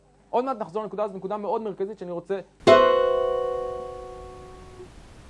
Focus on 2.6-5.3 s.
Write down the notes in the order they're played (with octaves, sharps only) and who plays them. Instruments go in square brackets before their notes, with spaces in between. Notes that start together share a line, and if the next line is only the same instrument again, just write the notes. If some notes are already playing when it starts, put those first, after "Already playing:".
[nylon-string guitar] F#4 B4 C5 E5